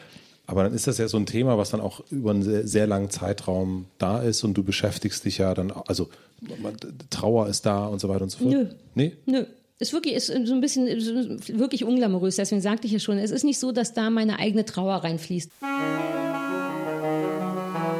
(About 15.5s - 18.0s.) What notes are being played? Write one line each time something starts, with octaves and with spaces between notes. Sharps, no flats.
C#4
D#3
E4
C#4
C#4
F#3
D#3
D#3
D#3
F#3
F#3
F#3
E3